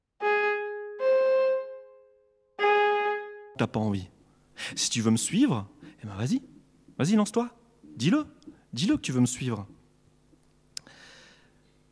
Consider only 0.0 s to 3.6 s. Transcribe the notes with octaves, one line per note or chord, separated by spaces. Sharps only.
G#4
C5
G#4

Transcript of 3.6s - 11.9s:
tu n'as pas envie? Si tu veux me suivre, eh ben vas-y, Vas-y, lance-toi. Dis-le. Dis-le que tu veux me suivre.